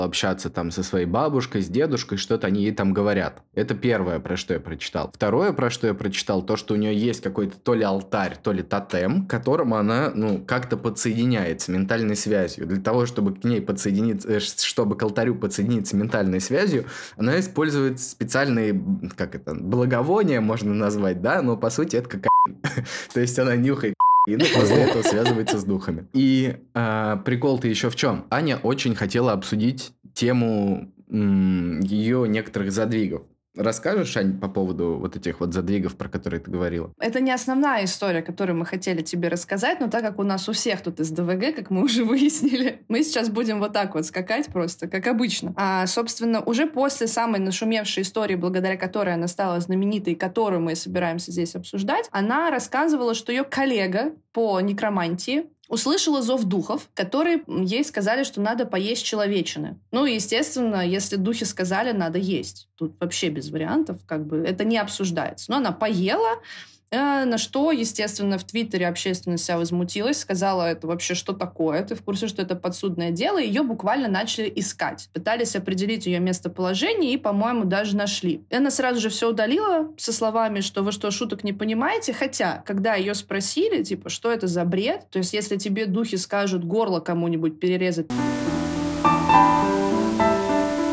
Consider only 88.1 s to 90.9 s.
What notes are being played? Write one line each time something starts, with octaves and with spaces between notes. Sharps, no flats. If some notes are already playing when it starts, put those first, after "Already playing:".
Already playing: B2
D4
E2
D4
E2 A5 D6
A5
D4 G5 B5
G3
A2
G3 E5 A5
D4
E4